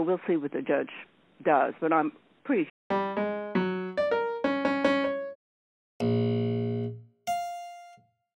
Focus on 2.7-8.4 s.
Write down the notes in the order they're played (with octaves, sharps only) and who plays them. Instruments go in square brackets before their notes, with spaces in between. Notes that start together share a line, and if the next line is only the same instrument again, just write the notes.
[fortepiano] G3
G#3
F#3
D5
A#4
C#4
C#4
C#4
C#5
[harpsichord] A#1
F5